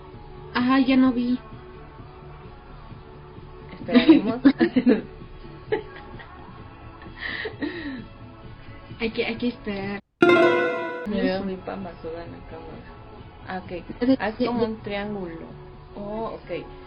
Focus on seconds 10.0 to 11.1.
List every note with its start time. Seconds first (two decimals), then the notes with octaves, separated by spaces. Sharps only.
10.22 F4
10.29 C5
10.36 E5
10.42 B4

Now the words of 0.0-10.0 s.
Ajá, ya no vi. Esperaremos. Hay que, hay que esperar.